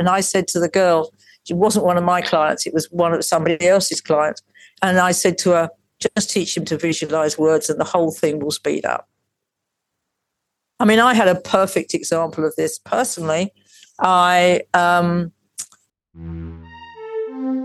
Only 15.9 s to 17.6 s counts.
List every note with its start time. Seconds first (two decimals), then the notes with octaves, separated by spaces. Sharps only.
16.13 E2
16.61 A#5
16.93 A4
17.26 C4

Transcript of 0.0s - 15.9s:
And I said to the girl, she wasn't one of my clients, it was one of somebody else's clients. And I said to her, just teach him to visualize words and the whole thing will speed up. I mean, I had a perfect example of this personally. I um,